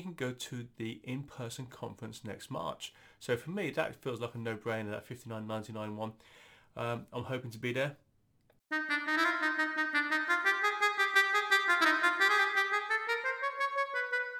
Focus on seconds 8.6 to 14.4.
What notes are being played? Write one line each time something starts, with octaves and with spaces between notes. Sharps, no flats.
D#4
D4
D#4
E4
F4
D#4
D#4
D#4
D4
D#4
F4
G4
G#4
G#4
G4
G4
G#4
G4
F4
E4
D#4
F4
G4
G#4
G4
G4
G#4
A4
A#4
C5
C#5
C#5
C#5
B4
B4